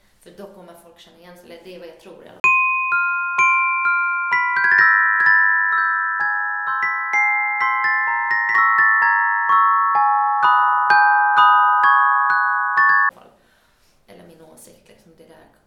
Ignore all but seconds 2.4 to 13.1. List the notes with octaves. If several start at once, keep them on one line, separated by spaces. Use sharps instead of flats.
C6 D#7
F6
C6 D7
F6
B5 B6
G6
G#6
A6
E6 G6 A#6
G#6
B5 A6
E6
G6
G#5 G#6
C6 E6 G6
B6
G#5 C7
C6 E6 G6 B6
A6
A#5
A#6
B6
C#6 E6 A#6
A6
A#5 G#6
C#6 E6
G#5
B5 D#6 F#6
G#5 G6
B5 D#6 F#6
C#6 G#6
F#6
C#6 A6
G#6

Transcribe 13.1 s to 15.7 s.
fall. Eller min åsikt, liksom, det där,